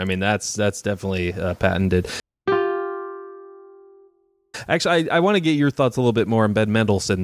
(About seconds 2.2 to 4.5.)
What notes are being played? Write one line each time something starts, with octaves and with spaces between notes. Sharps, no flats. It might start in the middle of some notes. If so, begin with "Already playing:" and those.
F4 G4